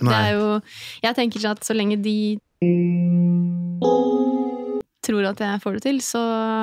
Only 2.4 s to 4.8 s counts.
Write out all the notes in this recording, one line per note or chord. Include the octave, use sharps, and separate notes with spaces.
F3
B3 C4 G#4